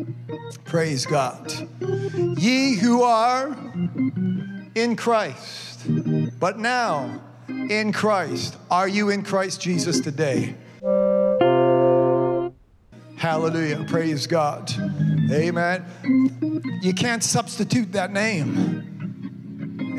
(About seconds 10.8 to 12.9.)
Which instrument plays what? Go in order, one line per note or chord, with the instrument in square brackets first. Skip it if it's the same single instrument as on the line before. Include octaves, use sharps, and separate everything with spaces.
[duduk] G3 [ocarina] C5
[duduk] C3 [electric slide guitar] F4